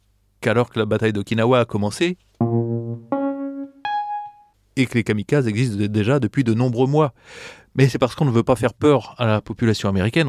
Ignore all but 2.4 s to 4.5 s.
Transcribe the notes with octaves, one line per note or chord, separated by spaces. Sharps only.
A#2
C#4
G#5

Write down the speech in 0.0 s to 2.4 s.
qu'alors que la bataille d'Okinawa a commencé